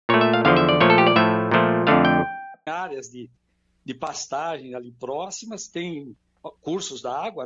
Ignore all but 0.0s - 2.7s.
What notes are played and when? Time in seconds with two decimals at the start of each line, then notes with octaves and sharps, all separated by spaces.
0.09 A#2 A3 C#5
0.21 E5
0.33 F5
0.45 E2 D3 F3 F5
0.56 E5
0.69 D5
0.81 A#2 F3 A3 C#5
0.90 A4
0.98 G4
1.07 D5
1.16 A2 F3 A3 E5
1.51 A#2 F3 A3
1.87 F2 D3 A3 F5
2.05 G5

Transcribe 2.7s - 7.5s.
áreas de, de pastagem ali próximas, tem cursos da água,